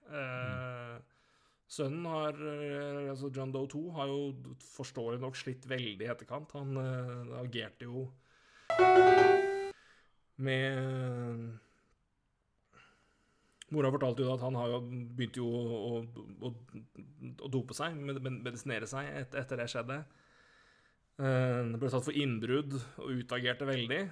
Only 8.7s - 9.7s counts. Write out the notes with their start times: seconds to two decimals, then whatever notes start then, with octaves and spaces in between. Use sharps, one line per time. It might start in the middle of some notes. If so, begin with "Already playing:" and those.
Already playing: E5
8.79 F#4
8.96 F#4
9.07 G4
9.18 G4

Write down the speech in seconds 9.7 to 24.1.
med Mora fortalte jo at han har jo begynte jo å, å, å dope seg, med- med- medisinere seg, et, etter det skjedde. Uh, ble tatt for innbrudd og utagerte veldig.